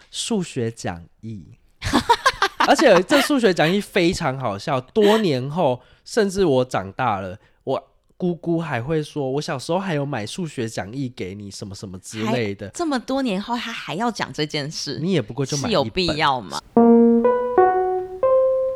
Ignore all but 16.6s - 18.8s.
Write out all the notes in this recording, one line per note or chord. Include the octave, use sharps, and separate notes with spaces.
A#3
B4
F#4
C5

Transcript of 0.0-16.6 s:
数学讲义，而且这数学讲义非常好笑。多年后，甚至我长大了，我。姑姑还会说：“我小时候还有买数学讲义给你，什么什么之类的。”这么多年后，他还要讲这件事，你也不过就买，是有必要吗？